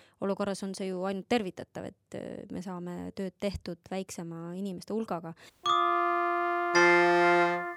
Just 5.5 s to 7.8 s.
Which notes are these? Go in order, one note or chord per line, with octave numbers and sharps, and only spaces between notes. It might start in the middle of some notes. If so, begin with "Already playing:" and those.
F4 D6 D#6
F3 A6 C7